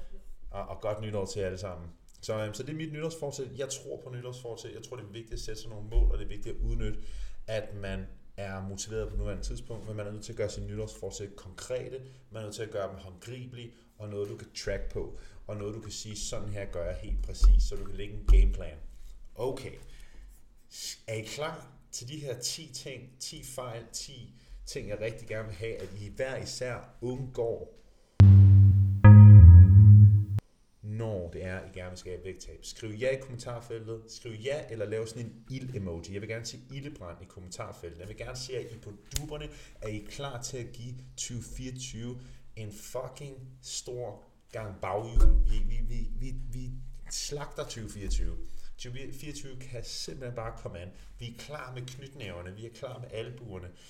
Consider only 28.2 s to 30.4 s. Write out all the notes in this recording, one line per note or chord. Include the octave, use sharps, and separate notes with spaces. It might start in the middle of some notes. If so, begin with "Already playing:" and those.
Already playing: G2
G#2
E2
F2
F#2
G2
G#2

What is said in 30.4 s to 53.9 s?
når det er, I gerne vil skabe vægttab. Skriv ja i kommentarfeltet. Skriv ja, eller lav sådan en ild-emoji. Jeg vil gerne se ildebrand i kommentarfeltet. Jeg vil gerne se, at I på duberne er I klar til at give 2024 en fucking stor gang baghjul. Vi, vi, vi, vi, vi slagter 2024. 2024 kan simpelthen bare komme an. Vi er klar med knytnæverne, vi er klar med albuerne.